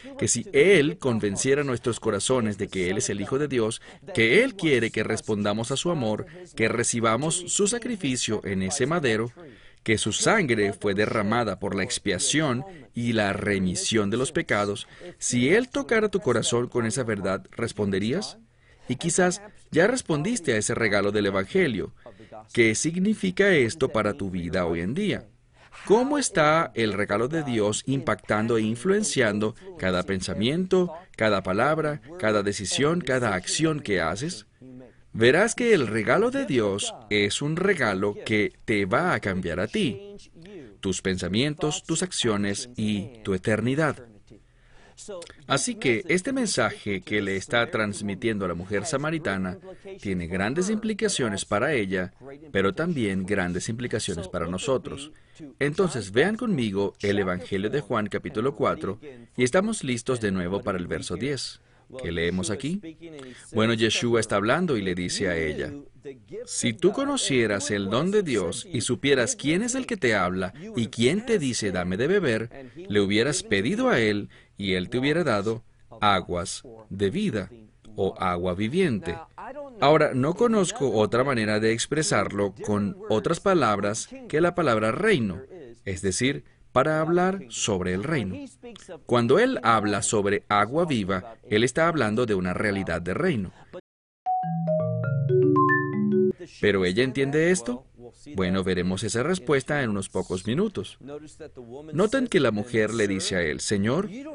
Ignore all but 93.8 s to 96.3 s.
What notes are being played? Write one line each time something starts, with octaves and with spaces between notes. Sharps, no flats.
F#5
E3
D#5
A#2
C#3
F#4
D4
C6
A6
G#3
F#4